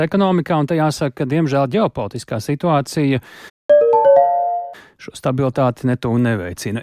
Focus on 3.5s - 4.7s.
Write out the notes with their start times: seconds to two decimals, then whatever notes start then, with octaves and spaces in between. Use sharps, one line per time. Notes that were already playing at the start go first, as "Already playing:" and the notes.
3.69 D5
3.81 A#4
3.93 A5
4.05 C#5
4.16 F5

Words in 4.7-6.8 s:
Šo stabilitāti netū neveicina.